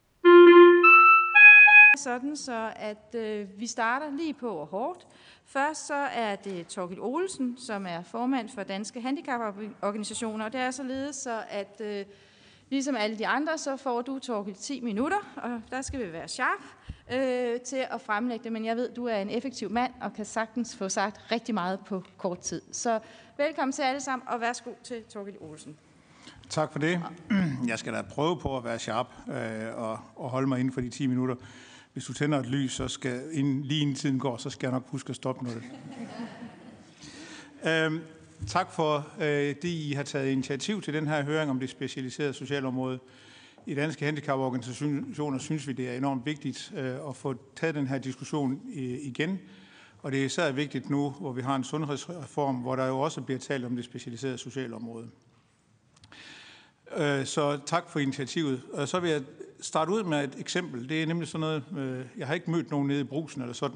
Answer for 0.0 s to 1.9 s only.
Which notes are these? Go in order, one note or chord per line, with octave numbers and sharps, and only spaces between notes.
F4
F4
E6
G#5
G#5